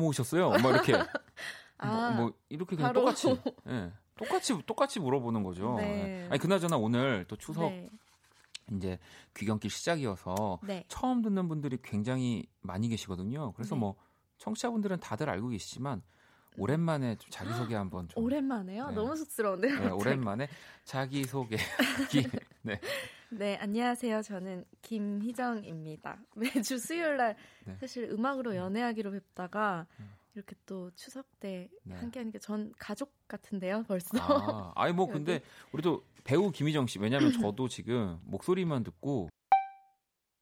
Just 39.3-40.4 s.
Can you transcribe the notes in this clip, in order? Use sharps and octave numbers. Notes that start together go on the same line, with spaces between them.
G5